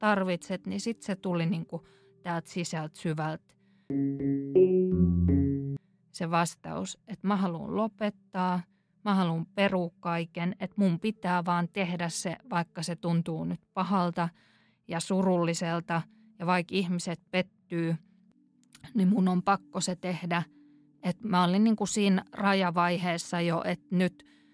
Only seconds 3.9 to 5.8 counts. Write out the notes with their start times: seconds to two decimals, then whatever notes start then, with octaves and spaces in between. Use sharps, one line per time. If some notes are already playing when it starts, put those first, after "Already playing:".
Already playing: C#3
4.20 C#3
4.55 F#3
4.92 F2
5.28 C#3